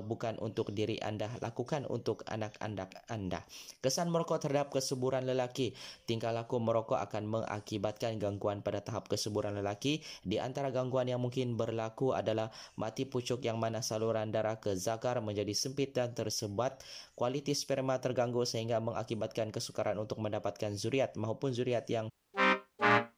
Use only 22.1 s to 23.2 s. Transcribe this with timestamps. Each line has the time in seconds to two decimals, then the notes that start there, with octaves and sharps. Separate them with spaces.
22.36 G3 C4 D#4
22.81 A#2 G#3 D4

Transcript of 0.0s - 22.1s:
bukan untuk diri anda, lakukan untuk anak-anak anda. Kesan merokok terhadap kesuburan lelaki. Tingkah laku merokok akan mengakibatkan gangguan pada tahap kesuburan lelaki. Di antara gangguan yang mungkin berlaku adalah mati pucuk yang mana saluran darah ke zakar menjadi sempit dan tersebat, kualiti sperma terganggu sehingga mengakibatkan kesukaran untuk mendapatkan zuriat maupun zuriat yang